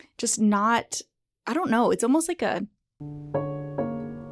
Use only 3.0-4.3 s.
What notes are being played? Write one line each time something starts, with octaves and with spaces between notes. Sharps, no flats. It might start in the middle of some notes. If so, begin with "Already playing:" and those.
Already playing: D3
D3 C#5
A#3 C#5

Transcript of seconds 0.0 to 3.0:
just not, I don't know, it's almost like a